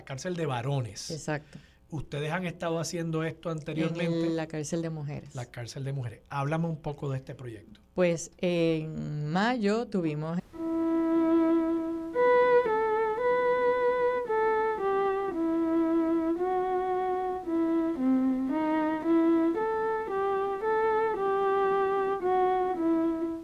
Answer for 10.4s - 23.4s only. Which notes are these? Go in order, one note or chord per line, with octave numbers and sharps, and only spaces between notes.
E4
B4
A4
B4
A4
G4
E4
F#4
E4
C4
D#4
E4
A4
G4
A4
G4
F#4
E4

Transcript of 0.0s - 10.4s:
cárcel de varones. Exacto. Ustedes han estado haciendo esto anteriormente. En la cárcel de mujeres. La cárcel de mujeres. Háblame un poco de este proyecto. Pues en mayo tuvimos